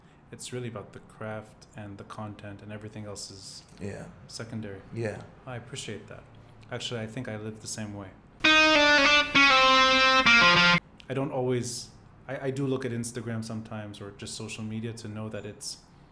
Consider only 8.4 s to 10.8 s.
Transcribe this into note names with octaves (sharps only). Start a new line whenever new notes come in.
D#4
D4
C#4
D4
C#4
C4
A#3
F3
F3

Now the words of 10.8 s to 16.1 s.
I don't always. I, I do look at Instagram sometimes or just social media to know that it's.